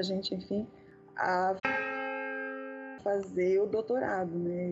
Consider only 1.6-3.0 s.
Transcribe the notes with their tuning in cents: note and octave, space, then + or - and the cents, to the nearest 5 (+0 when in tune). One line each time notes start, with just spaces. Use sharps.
C4 +30 A4 -45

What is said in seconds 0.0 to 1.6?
gente, enfim, a